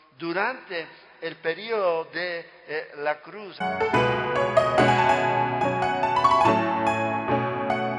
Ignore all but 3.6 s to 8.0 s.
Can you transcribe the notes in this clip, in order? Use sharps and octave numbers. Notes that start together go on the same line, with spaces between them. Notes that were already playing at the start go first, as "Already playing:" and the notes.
Already playing: F#2 G#3 C#5 F#5
A4
C#2 B2 G#3 B3 B4
C#5
D#5
B2 G#3 C#4 F#5
G#5
A5
G#5
B2 F#3 C#4 G#5
F#5
A5
B5
C#6
B5
G#5
A2 F#3 A3 C#4 A5
G#5
B2 A3 C#4
F#5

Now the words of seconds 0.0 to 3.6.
durante el periodo de eh, la cruz.